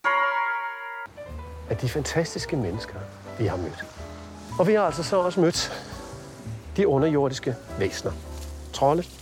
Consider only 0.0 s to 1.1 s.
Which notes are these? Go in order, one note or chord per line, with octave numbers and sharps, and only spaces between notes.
A#4 C#5 B5 C6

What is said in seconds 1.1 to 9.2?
af de fantastiske mennesker, vi har mødt. Og vi har altså så også mødt de underjordiske væsener. Trolde,